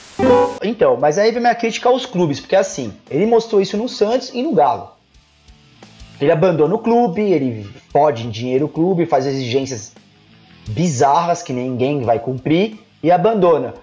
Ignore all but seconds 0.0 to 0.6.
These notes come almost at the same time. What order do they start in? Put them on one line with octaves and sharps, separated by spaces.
G4 C4 E4 B4 C#4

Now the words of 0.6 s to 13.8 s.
Então, mas aí vem minha crítica aos clubes, porque assim, ele mostrou isso no Santos e no Galo. Ele abandona o clube, ele pode em dinheiro o clube, faz exigências bizarras que ninguém vai cumprir e abandona.